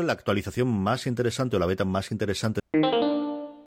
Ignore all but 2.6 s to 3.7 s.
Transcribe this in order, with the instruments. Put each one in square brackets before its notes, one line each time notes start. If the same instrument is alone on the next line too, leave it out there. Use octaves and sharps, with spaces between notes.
[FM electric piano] D#3
C4
A#3
D4